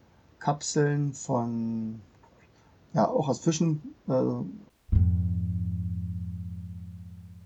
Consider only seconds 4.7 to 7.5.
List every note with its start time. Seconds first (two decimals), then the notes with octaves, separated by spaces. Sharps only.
4.92 F2 G#2